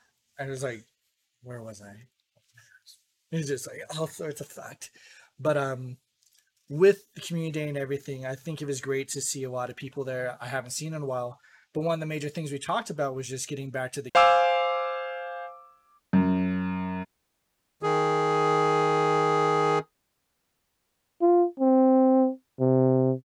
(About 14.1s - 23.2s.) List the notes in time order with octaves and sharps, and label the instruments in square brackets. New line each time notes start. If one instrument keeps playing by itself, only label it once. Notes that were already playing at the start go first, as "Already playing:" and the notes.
[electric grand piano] C5 F5 G#5 D6 E6
[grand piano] F#2
[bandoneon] D#3 G#4
[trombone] F4
C4
C3